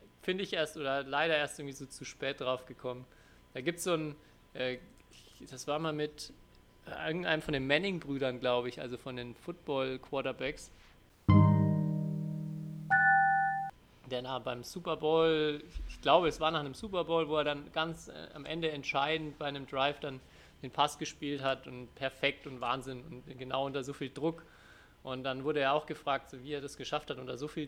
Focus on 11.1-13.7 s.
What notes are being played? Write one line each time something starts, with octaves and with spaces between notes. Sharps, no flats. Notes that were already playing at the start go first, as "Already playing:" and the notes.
G#2 D#3 G3 D#4 C6
G5 F#6 A6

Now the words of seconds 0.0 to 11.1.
finde ich erst oder leider erst irgendwie so zu spät drauf gekommen. Da gibt es so ein, äh, das war mal mit irgendeinem von den Manning-Brüdern, glaube ich, also von den Football-Quarterbacks,